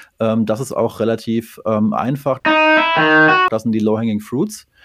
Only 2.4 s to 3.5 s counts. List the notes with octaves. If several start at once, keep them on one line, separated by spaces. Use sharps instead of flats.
D#4
E4
D#3
F#4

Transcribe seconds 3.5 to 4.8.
Das sind die Low-Hanging Fruits.